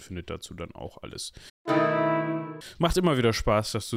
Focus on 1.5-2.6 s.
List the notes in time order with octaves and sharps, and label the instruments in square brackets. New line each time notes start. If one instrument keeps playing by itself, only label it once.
[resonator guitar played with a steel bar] B2 D#3 A3 [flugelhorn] E4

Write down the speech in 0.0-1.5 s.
findet dazu dann auch alles.